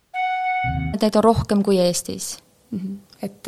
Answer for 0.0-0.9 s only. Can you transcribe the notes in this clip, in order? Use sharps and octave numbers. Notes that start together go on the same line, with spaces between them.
F#5
D#2 C3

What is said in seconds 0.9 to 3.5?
et neid on rohkem kui Eestis mm. -hmm. et